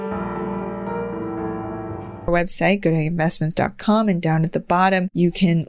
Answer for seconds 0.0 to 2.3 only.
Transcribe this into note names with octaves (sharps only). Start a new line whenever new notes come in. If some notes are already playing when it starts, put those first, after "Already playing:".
Already playing: G3 A4
A#1
G3 A4
G3
A#1 A#4
A2
A#1 A4
A#1
G2